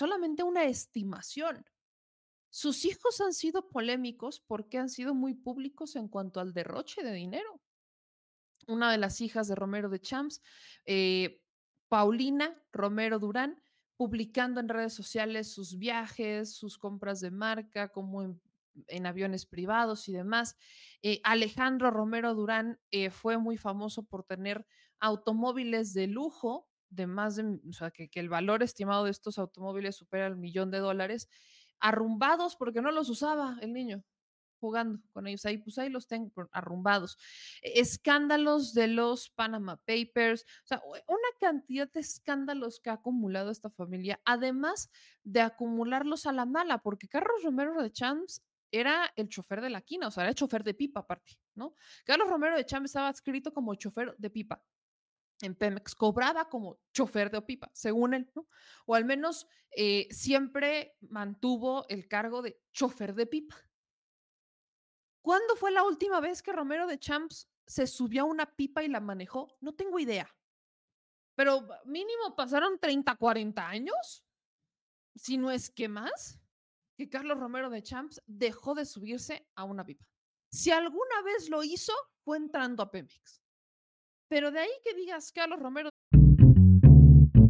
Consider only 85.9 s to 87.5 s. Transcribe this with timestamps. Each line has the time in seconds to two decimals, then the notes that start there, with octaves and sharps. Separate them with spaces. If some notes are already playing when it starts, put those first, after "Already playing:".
86.13 B1 D3
86.38 F1 A#1 C3
86.56 F#2
86.83 D2 C3
87.35 B1 A2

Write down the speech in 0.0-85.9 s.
solamente una estimación. Sus hijos han sido polémicos porque han sido muy públicos en cuanto al derroche de dinero. Una de las hijas de Romero de Champs, eh, Paulina Romero Durán, publicando en redes sociales sus viajes, sus compras de marca, cómo em, en aviones privados y demás. Eh, Alejandro Romero Durán eh, fue muy famoso por tener automóviles de lujo, de más de, o sea, que, que, el valor estimado de estos automóviles supera el millón de dólares, arrumbados porque no los usaba el niño jugando con ellos. Ahí, pues ahí los tengo arrumbados. Escándalos de los Panama Papers, o sea, una cantidad de escándalos que ha acumulado esta familia, además de acumularlos a la mala, porque Carlos Romero de Champs era el chofer de la quina, o sea, era el chofer de pipa aparte, ¿no? Carlos Romero de Cham estaba escrito como chofer de pipa. En Pemex cobraba como chofer de pipa, según él. O al menos eh, siempre mantuvo el cargo de chofer de pipa. ¿Cuándo fue la última vez que Romero de Champs se subió a una pipa y la manejó? No tengo idea. Pero mínimo pasaron 30, 40 años, si no es que más que Carlos Romero de Champs dejó de subirse a una pipa. Si alguna vez lo hizo, fue entrando a Pemex. Pero de ahí que digas Carlos Romero